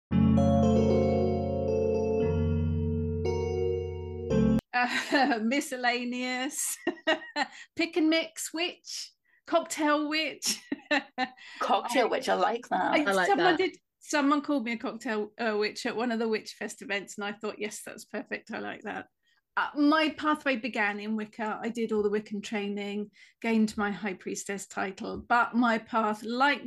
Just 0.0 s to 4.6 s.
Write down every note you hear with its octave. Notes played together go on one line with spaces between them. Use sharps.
F2 C#3 F#3 A3 C#4
C#5 F5
A4 C5
F#4 A#4
F#4
F#4
A4
A4
F2 D#3 A#3
F#4 A#4
C#2 C#3 F#3 A3 C4 A4 C5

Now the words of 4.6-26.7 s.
uh, miscellaneous, pick and mix witch, cocktail witch. cocktail witch, I like that. I, I like someone that. did someone called me a cocktail uh, witch at one of the Witch Fest events, and I thought, yes, that's perfect. I like that. Uh, my pathway began in Wicca. I did all the Wiccan training, gained my High Priestess title, but my path, like